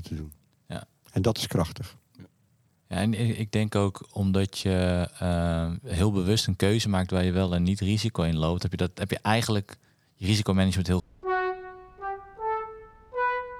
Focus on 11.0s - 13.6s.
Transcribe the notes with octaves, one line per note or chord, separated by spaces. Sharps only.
F#4
G4
A4
B4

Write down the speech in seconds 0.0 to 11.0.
te doen. Ja. En dat is krachtig. Ja, en ik denk ook omdat je heel bewust een keuze maakt waar je wel en niet risico in loopt, heb je dat heb je eigenlijk je risicomanagement heel